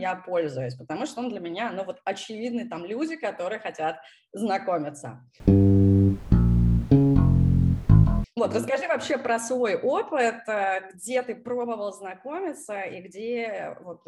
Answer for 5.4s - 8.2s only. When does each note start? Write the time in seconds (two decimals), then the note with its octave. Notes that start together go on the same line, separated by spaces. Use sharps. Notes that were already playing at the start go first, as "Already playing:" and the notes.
5.48 G2
6.32 A#1
6.91 C#3
7.16 F1
7.89 G#1
8.06 E1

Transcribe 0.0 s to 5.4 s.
я пользуюсь, потому что он для меня, ну вот очевидный там люди, которые хотят знакомиться.